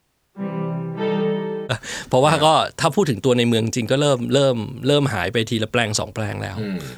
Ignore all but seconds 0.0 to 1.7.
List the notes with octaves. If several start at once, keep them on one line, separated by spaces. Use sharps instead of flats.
C3 E3 G3
E3 G3 D#4 A4